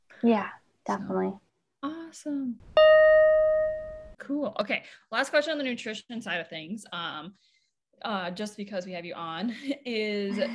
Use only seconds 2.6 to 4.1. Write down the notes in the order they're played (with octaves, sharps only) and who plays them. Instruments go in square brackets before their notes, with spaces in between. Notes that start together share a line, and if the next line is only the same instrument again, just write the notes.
[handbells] D#5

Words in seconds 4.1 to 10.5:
Cool. Okay. Last question on the nutrition side of things. Um uh, just because we have you on, is